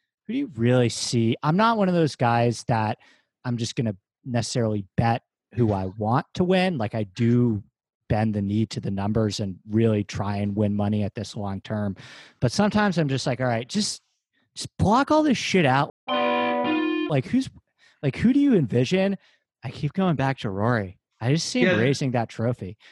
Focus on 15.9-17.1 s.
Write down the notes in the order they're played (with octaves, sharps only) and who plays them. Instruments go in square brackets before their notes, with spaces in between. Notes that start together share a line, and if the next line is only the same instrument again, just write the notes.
[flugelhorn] B3 [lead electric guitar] E4 C6 [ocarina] D5
[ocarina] D#4 [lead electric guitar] F4